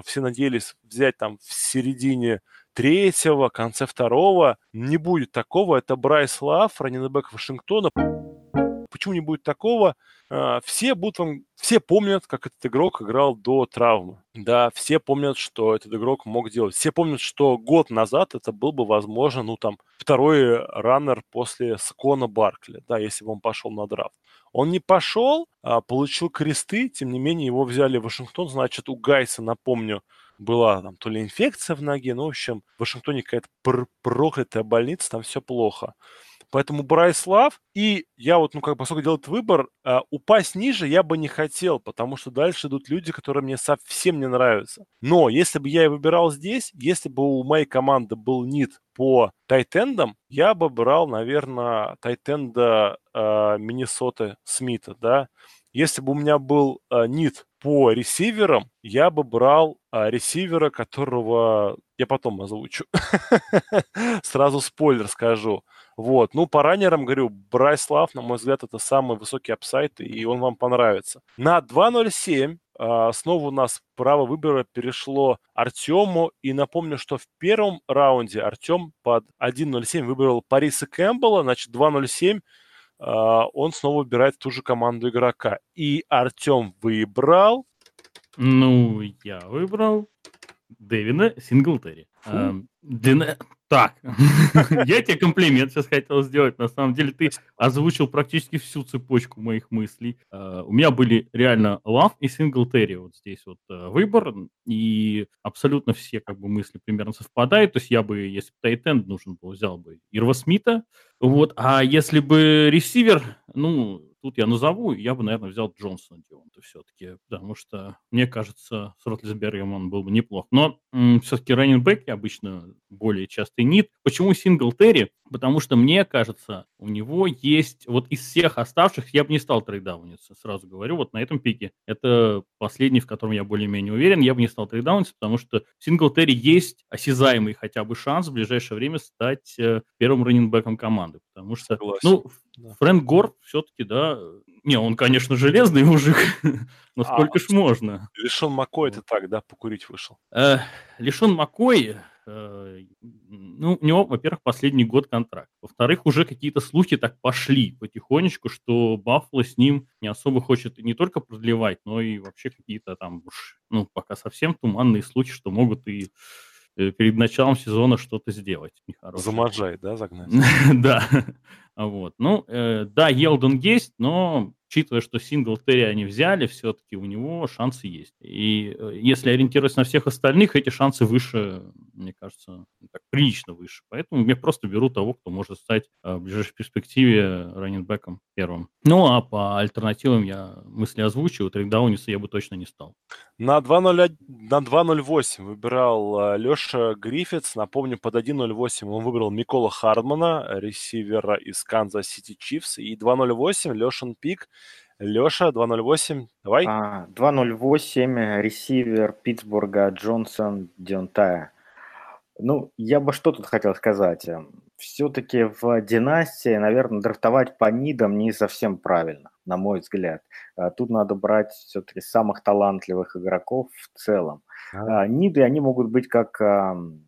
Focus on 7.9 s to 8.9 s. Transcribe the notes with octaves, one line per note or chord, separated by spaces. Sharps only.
D#2 C#3 A#3 D#4
C#2 C#3 A#3 C#4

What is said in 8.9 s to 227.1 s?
Почему не будет такого? А, все будут вам, все помнят, как этот игрок играл до травмы. Да, все помнят, что этот игрок мог делать. Все помнят, что год назад это был бы, возможно, ну там, второй раннер после Скона Баркли, да, если бы он пошел на драфт. Он не пошел, а получил кресты, тем не менее его взяли в Вашингтон, значит, у Гайса, напомню, была там то ли инфекция в ноге, ну, в общем, в Вашингтоне какая-то пр проклятая больница, там все плохо. Поэтому Брайс Лав, и я вот, ну, как поскольку делать выбор, э, упасть ниже я бы не хотел, потому что дальше идут люди, которые мне совсем не нравятся. Но если бы я и выбирал здесь, если бы у моей команды был need по тайтендам, я бы брал, наверное, тайтенда э, Миннесоты Смита, да. Если бы у меня был э, need по ресиверам, я бы брал э, ресивера, которого я потом озвучу. Сразу спойлер скажу. Вот. Ну, по раннерам, говорю, Брайс Лав, на мой взгляд, это самый высокий upside, и он вам понравится. На 2.07 а, снова у нас право выбора перешло Артему. И напомню, что в первом раунде Артем под 1.07 выбрал Париса Кэмпбелла, значит 2.07 а, он снова выбирает ту же команду игрока. И Артем выбрал... Ну, я выбрал Дэвина Синглтери. Эм. Так, я тебе комплимент сейчас хотел сделать. На самом деле ты озвучил практически всю цепочку моих мыслей. Uh, у меня были реально Love и Singletary. Вот здесь вот uh, выбор. И абсолютно все как бы мысли примерно совпадают. То есть я бы, если бы Тайтенд нужен был, взял бы Ирва Смита. Вот. А если бы ресивер, ну, тут я назову, я бы, наверное, взял Джонсона Дионта все-таки, потому что, мне кажется, с Ротлисбергом он был бы неплох. Но все-таки раннинбеки обычно более частый нит. Почему сингл Терри? Потому что, мне кажется, у него есть, вот из всех оставших, я бы не стал трейдауниться, сразу говорю, вот на этом пике. Это последний, в котором я более-менее уверен, я бы не стал трейдауниться, потому что сингл Терри есть осязаемый хотя бы шанс в ближайшее время стать э, первым раннинбеком команды, потому что, Согласен. ну, да. Фрэнк Гор все-таки, да, не, он, конечно, железный мужик, но а, сколько ж можно. Лишон Макой это так, да, покурить вышел? Э, Лишон Макой, э, ну, у него, во-первых, последний год контракт. Во-вторых, уже какие-то слухи так пошли потихонечку, что Баффало с ним не особо хочет не только продлевать, но и вообще какие-то там, ну, пока совсем туманные слухи, что могут и э, перед началом сезона что-то сделать. Замажай, да, загнать? Да. Вот. Ну, э, да, Йелдон есть, но учитывая, что Синглтери они взяли, все-таки у него шансы есть. И э, если ориентироваться на всех остальных, эти шансы выше, мне кажется, так, прилично выше. Поэтому я просто беру того, кто может стать э, в ближайшей перспективе раненбеком первым. Ну, а по альтернативам я мысли озвучиваю. Трейддауниться я бы точно не стал. На 2.08 выбирал э, Леша Гриффитс. Напомню, под 1.08 он выбрал Микола Хардмана, ресивера из Канзас Сити Чифс. И 2.08 Лешин Пик– Леша, 2.08, давай. А, 2.08, ресивер Питтсбурга Джонсон Дионтая. Ну, я бы что тут хотел сказать. все-таки в династии, наверное, драфтовать по нидам не совсем правильно, на мой взгляд. А, тут надо брать все-таки самых талантливых игроков в целом. А. Ниды, они могут быть как а,